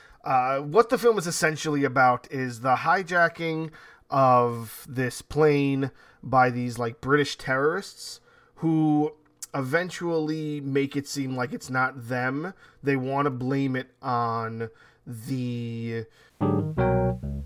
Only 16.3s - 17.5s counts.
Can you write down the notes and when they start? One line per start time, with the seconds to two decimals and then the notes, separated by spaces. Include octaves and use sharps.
16.41 G#2 D3 F#3 D4 G4 G#4
16.59 D#3
16.77 C2 B2 F#3 A#4 C#5 G5
17.23 C#2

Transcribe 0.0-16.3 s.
uh, what the film is essentially about is the hijacking of this plane by these like British terrorists who eventually make it seem like it's not them. They want to blame it on the